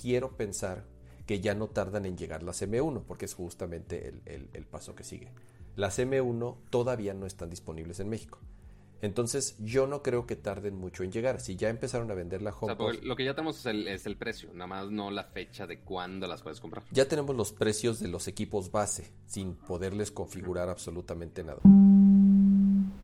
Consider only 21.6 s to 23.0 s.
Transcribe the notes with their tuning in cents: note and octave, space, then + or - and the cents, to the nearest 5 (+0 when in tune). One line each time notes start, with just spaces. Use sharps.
G3 +5